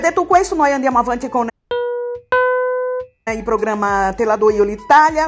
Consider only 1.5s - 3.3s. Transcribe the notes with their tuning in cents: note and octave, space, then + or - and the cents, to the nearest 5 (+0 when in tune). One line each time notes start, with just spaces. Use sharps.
B4 -35
B4 +35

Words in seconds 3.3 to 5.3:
il programma Te la do io l'Italia